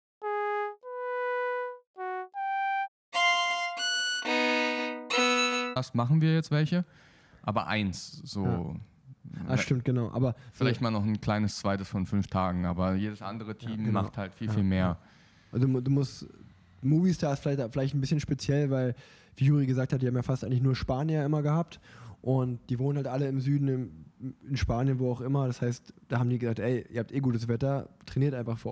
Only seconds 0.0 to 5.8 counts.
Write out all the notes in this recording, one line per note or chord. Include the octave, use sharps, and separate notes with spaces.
G#4
B4
F#4
G5
F5 C6
F#6
B3 D#4
B3 E6